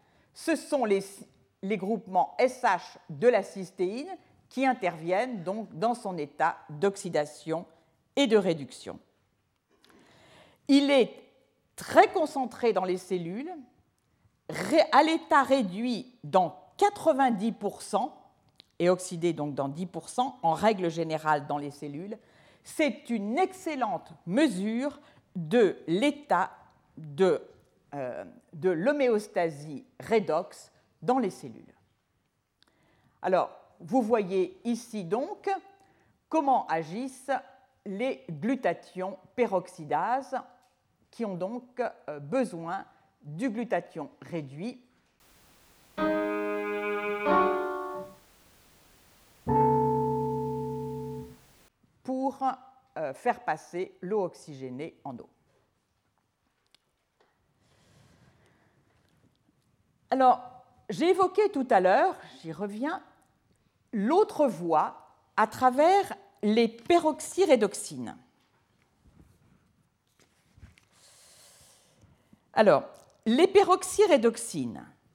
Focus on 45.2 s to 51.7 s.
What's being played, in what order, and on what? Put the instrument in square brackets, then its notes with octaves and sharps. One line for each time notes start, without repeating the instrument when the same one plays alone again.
[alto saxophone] G#3 [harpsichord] D#4
[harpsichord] D4 F4 F#4
[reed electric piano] D2 C#3 B3 A4 A5 A#5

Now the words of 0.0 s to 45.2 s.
Ce sont les, les groupements SH de la cystéine qui interviennent donc dans son état d'oxydation et de réduction. Il est très concentré dans les cellules, à l'état réduit dans 90% et oxydé donc dans 10% en règle générale dans les cellules. C'est une excellente mesure de l'état de, euh, de l'homéostasie redox dans les cellules. Alors, vous voyez ici donc comment agissent les glutathions peroxydases qui ont donc euh, besoin du glutathion réduit